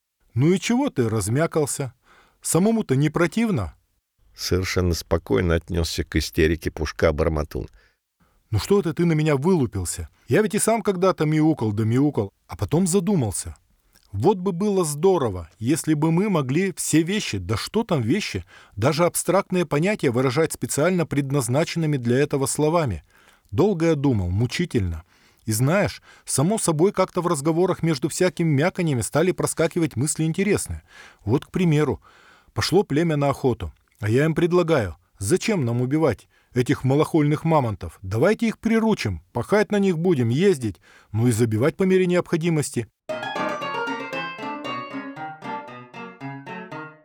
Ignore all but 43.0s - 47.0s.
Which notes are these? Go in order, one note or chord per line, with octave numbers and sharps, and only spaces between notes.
A#2 D#5
G#5
F3 G#3 B3 D#4 D5
D5
F3 C#5
A#4
A#3 C#4 A#4
C5
E3 C5
A3 D4
B2 C#5
G#3 C#4
D#3
G3 A#3 D4
B2
F#3 A#3
C#3
F#3 A3
D#3